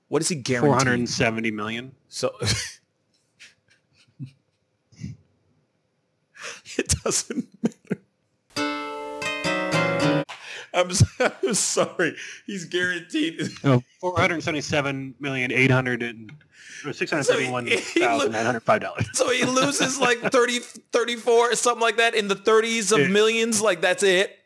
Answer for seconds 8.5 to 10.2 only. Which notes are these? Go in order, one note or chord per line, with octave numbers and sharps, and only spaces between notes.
D4 A4 C5
C5 D#5
F#3 D#4 E5
A#2 E3 F#3 C#4 C5 C6
D3 D#3 B3 D4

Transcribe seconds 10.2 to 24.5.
I'm, s- I'm sorry. He's guaranteed. No, 477 million 800 and or 671,905 dollars. So he loses like 30, 34, something like that in the 30s of Yeah. millions. Like that's it.